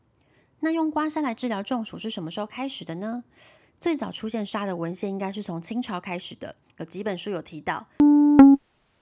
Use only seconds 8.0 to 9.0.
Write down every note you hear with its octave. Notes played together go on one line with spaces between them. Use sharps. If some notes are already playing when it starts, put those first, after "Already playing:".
Already playing: D4
C#4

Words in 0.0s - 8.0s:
那用刮痧来治疗中暑是什么时候开始的呢？最早出现痧的文献应该是从清朝开始的，有几本书有提到。